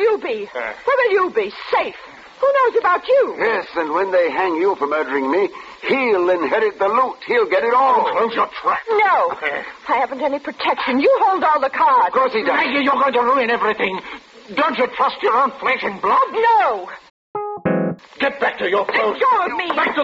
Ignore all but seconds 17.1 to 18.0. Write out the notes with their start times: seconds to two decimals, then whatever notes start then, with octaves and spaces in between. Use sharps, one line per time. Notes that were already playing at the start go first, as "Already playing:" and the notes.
17.35 G#4
17.65 E3 F#3 G#3 C4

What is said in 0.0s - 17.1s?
you be? Uh. Where will you be? Safe. Who knows about you? Yes, and when they hang you for murdering me, he'll inherit the loot. He'll get it all. Close your trap. No. I haven't any protection. You hold all the cards. Of course he does. Maggie, you're going to ruin everything. Don't you trust your own flesh and blood? No.